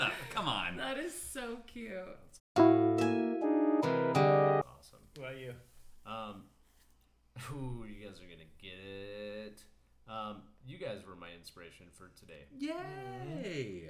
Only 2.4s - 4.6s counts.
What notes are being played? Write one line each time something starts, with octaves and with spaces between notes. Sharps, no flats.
A2 E4 F#4 F5
A#3 E5 G#5
D4 D#4 G#4
C3 E3 G#3 A#4 B4
D3 G3 G4 G#4 D#5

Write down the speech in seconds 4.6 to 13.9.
awesome. What about you? Um, ooh, you guys are gonna get it. Um, you guys were my inspiration for today. Yay.